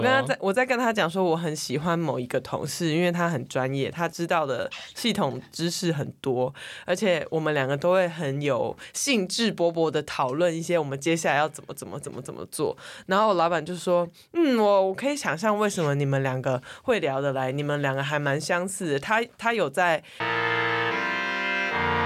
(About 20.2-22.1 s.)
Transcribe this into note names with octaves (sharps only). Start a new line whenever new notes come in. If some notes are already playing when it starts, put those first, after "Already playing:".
Already playing: A#2 F3 A#3 E4 A4
G3 C4 F4 C5
F2 D3 F3 A#3